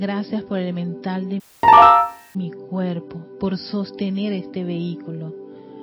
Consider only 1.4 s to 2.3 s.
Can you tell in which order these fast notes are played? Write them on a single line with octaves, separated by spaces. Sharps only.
A#5 A5 D6 F5 E6